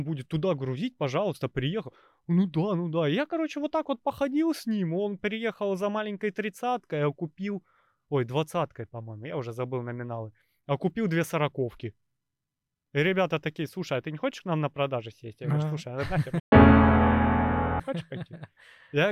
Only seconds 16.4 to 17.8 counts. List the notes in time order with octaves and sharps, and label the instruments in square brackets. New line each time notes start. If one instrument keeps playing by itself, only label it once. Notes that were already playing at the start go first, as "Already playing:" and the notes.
[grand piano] E1 E2 C#3 A3 C#4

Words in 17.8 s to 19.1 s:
хочешь пойти? Я